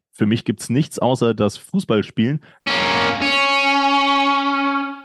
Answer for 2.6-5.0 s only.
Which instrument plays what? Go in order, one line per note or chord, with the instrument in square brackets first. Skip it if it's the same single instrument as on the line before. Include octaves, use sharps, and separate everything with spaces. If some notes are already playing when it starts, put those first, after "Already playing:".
[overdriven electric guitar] A#3 C#4
C#4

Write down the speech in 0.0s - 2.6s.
Für mich gibt's nichts außer das Fußballspielen.